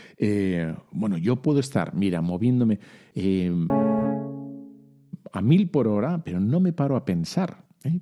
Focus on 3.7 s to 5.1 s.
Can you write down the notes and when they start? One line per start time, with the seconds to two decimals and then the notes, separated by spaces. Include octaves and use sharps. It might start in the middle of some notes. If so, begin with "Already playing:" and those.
Already playing: C#3 A3 C#4